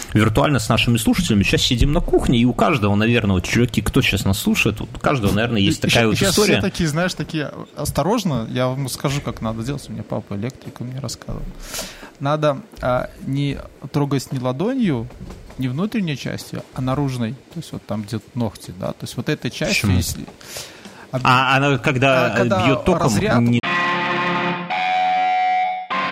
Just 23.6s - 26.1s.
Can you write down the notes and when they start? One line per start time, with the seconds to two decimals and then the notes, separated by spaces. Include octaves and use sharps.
23.64 C#2 F3
24.71 F#5 G#5
25.92 F#2 C5